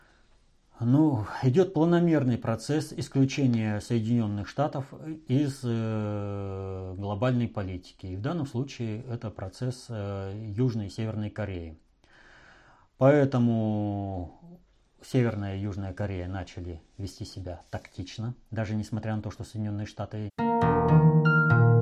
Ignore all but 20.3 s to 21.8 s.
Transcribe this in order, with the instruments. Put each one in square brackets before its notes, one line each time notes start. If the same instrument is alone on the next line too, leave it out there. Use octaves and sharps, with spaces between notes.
[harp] A#3
E1
D#3
F6
A#2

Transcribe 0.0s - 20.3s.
Ну, идет планомерный процесс исключения Соединенных Штатов из э, глобальной политики. И в данном случае это процесс э, Южной и Северной Кореи. Поэтому Северная и Южная Корея начали вести себя тактично, даже несмотря на то, что Соединенные Штаты